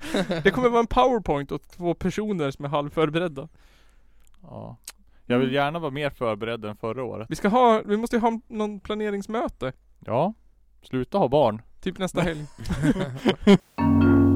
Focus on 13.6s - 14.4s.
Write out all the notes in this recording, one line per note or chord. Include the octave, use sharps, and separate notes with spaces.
F#2 D#3 A#3 C#4
C#4 F4